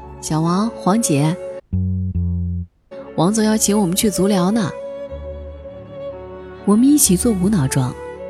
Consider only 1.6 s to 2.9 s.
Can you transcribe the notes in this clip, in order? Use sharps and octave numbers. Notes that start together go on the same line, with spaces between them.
F#2
F2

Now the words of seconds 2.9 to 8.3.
王总要请我们去足疗呢。”我们一起做无脑状